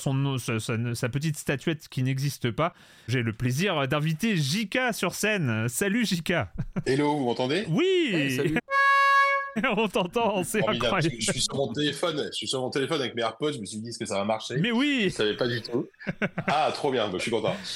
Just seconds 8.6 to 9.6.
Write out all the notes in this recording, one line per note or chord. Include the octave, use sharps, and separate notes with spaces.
C#5